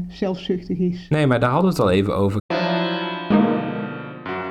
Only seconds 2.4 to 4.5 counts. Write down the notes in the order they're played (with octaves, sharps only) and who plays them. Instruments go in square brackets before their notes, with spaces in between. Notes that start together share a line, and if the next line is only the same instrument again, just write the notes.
[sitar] F3 [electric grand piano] F#3 D4 E4
[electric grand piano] B2 D3 [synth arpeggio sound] G#3 A#3 D#4
[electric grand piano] F#2 F#4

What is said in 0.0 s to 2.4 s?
zelfzuchtig is. Nee, maar daar hadden we het al even over.